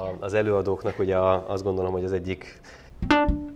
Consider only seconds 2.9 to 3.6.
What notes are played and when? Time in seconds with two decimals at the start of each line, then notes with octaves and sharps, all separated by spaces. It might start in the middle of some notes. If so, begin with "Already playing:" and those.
3.02 C4
3.10 D4
3.28 D4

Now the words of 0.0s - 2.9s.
az előadóknak ugye azt gondolom, hogy az egyik